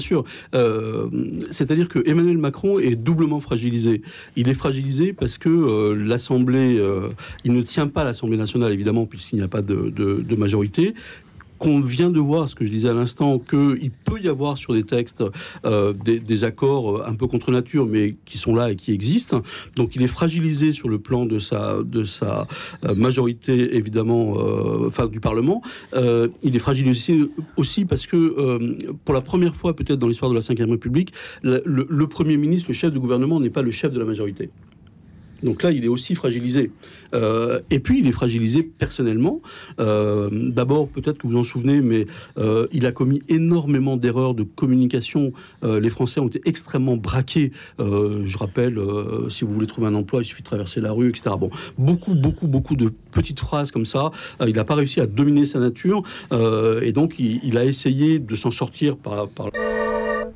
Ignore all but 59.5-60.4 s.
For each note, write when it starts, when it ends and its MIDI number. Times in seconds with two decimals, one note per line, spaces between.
59.54 60.29 57
59.54 60.27 71
59.54 60.23 74
59.54 60.23 82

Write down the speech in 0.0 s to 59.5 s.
sûr. Euh, c'est-à-dire que Emmanuel Macron est doublement fragilisé. Il est fragilisé parce que euh, l'Assemblée, il ne tient pas l'Assemblée nationale, évidemment, puisqu'il n'y a pas de majorité qu'on vient de voir, ce que je disais à l'instant, qu'il peut y avoir sur des textes euh, des, accords un peu contre nature, mais qui sont là et qui existent. Donc il est fragilisé sur le plan de sa, de sa majorité, évidemment, enfin du Parlement. il est fragilisé aussi parce que pour la première fois peut-être dans l'histoire de la Ve République, le Premier ministre, le chef de gouvernement, n'est pas le chef de la majorité. Donc là, il est aussi fragilisé. Euh, et puis, il est fragilisé personnellement. Euh, d'abord, peut-être que vous en souvenez, mais euh, il a commis énormément d'erreurs de communication. les Français ont été extrêmement braqués. je rappelle, si vous voulez trouver un emploi, il suffit de traverser la rue, etc. Bon, beaucoup, beaucoup, beaucoup de petites phrases comme ça. il n'a pas réussi à dominer sa nature. et donc, il, a essayé de s'en sortir par,